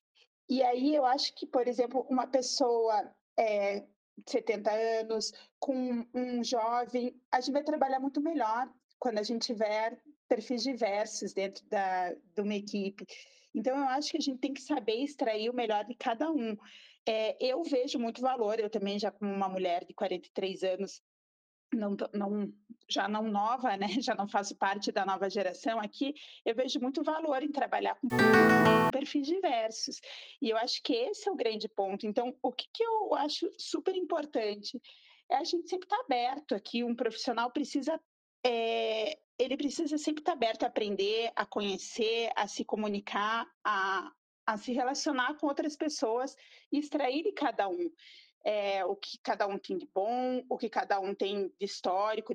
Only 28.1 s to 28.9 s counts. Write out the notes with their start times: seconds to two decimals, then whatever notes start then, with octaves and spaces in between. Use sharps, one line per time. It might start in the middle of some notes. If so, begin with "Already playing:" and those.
Already playing: B2 A4
28.19 A3 G4
28.33 F#4
28.39 E3
28.49 F#4
28.59 E3
28.65 A3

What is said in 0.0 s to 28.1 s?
E aí eu acho que, por exemplo, uma pessoa é, 70 anos com um jovem, a gente vai trabalhar muito melhor quando a gente tiver perfis diversos dentro da, de uma equipe. Então, eu acho que a gente tem que saber extrair o melhor de cada um. É, eu vejo muito valor, eu também, já como uma mulher de 43 anos, não, não, já não nova, né? já não faço parte da nova geração aqui, eu vejo muito valor em trabalhar com